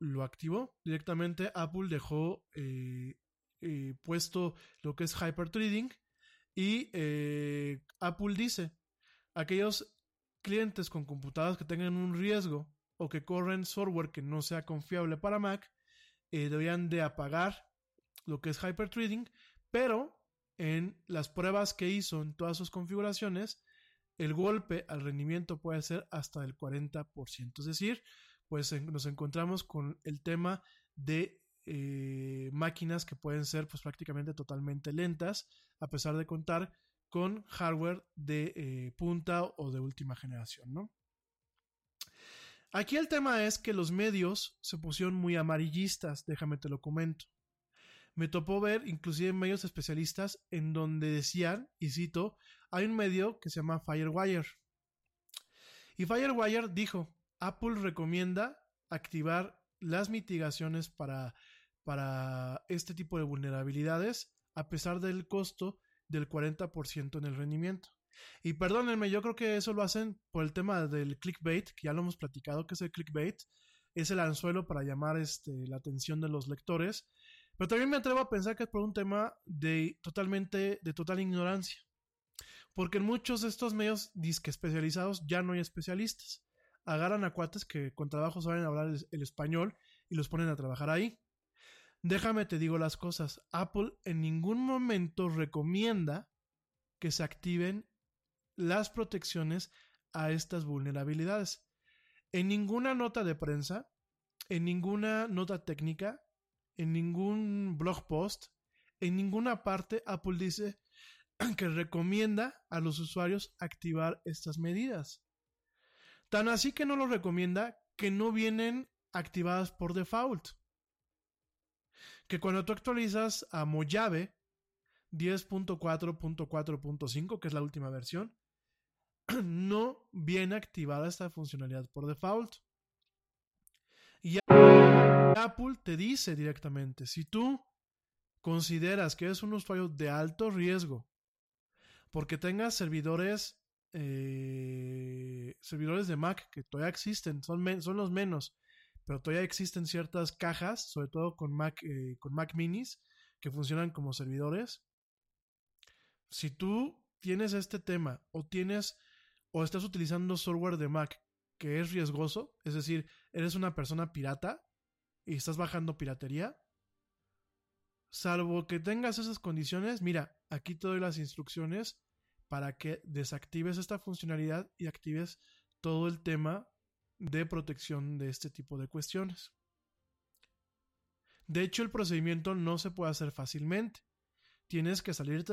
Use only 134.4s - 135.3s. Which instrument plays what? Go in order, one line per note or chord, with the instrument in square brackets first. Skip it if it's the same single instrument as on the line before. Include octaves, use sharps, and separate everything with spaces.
[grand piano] C#3 F#3 [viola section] G#3 C#4 F#4 B4